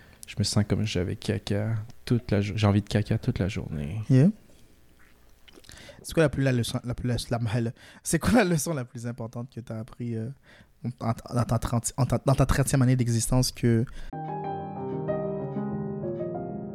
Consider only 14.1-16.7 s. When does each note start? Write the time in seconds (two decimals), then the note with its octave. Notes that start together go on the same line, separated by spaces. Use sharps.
14.13 D#3 G5
14.28 G3 G#5
14.44 G2 G5
14.60 G2
14.76 C3
14.92 D#3
15.08 C2 D#5
15.24 G3
15.40 C#3
15.56 G#3
15.71 D#2
15.87 D#2
16.03 A#2 C#5
16.19 F3 D#5
16.35 C2 F5
16.51 G#3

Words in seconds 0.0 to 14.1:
Je me sens comme j'avais caca toute la journée. J'ai envie de caca toute la journée. Yeah. C'est quoi la plus la leçon la plus la- la- la- c'est quoi la leçon la plus importante que tu as appris euh, en- dans ta 30 en ta- dans ta 30e année d'existence que